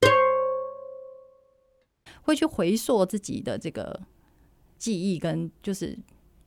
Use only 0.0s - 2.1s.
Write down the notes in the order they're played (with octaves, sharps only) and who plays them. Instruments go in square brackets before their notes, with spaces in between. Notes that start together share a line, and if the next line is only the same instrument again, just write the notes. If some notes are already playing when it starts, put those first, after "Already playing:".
[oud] C5 C#5